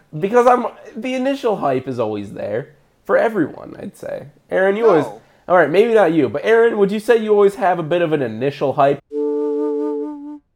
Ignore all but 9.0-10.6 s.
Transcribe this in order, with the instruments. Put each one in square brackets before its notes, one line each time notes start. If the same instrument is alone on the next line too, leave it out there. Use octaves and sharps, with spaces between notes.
[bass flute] D4 [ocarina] A4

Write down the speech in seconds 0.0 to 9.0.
because I'm the initial hype is always there for everyone. I'd say. Aaron, you always. All right, maybe not you, but Aaron, would you say you always have a bit of an initial hype